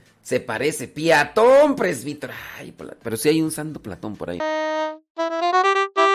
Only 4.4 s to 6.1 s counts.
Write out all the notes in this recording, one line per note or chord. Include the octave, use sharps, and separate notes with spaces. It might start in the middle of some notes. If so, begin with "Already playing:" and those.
Already playing: D#4
E4
E4
F4
F#4
G4
G4
E4 G4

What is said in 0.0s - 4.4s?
se parece. Piatón, presbítero. Ay, pero sí hay un santo Platón por ahí.